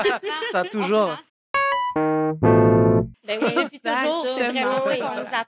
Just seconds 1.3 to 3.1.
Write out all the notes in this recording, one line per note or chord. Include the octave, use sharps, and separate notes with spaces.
C#5
B5
D#3
A1 B2 F3 A3